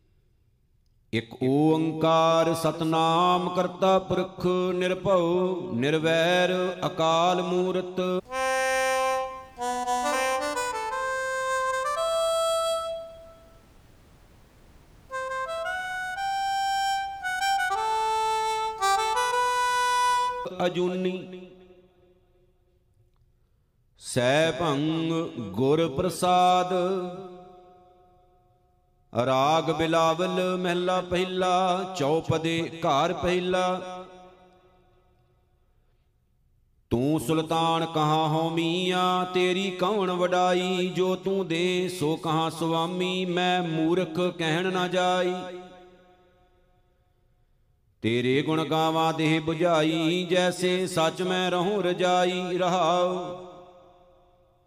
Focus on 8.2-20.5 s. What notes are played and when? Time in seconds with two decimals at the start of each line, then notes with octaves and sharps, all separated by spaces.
8.28 C4
9.59 B3
9.85 B3
10.04 D4
10.12 C4
10.38 D4
10.55 B4
10.73 A4
10.91 C5
11.72 C5
11.84 D5
11.96 E5
15.12 C5
15.29 C5
15.47 E5
15.65 F#5
16.16 G5
17.23 F#5
17.40 G5
17.58 F#5
17.70 G4
17.75 A4
18.80 G4
18.97 A4
19.15 B4
19.32 B4